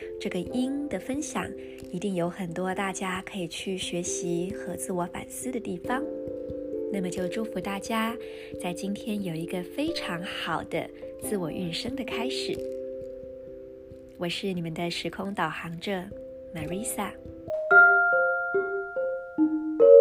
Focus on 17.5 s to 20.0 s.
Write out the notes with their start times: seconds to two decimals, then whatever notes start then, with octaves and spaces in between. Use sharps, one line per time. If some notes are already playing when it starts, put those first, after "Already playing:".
Already playing: D#5
17.71 G4 F5 F6
18.13 C5
18.54 G4
18.96 C5
19.38 D#4
19.80 A#4 C#5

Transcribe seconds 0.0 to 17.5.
这个音的分享一定有很多大家可以去学习和自我反思的地方。那么就祝福大家，在今天有一个非常好的自我运生的开始。我是你们的时空导航者 Marisa，